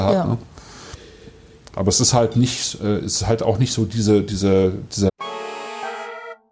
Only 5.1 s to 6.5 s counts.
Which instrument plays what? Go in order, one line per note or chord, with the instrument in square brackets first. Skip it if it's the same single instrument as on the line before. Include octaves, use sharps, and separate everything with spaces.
[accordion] D3 F#3 [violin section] A3 A#3 [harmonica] G#4 [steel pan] C#6
[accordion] A#4 E5 [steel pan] G5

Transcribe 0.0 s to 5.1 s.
hat. Ja. Ne? Aber es ist halt nicht, äh, es ist halt auch nicht so diese, diese, diese